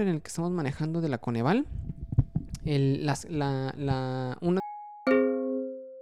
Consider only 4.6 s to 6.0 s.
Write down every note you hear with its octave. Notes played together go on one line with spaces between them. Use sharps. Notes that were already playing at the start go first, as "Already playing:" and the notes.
Already playing: G#5
C4 G#4 C5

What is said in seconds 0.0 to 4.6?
en el que estamos manejando de la Coneval, una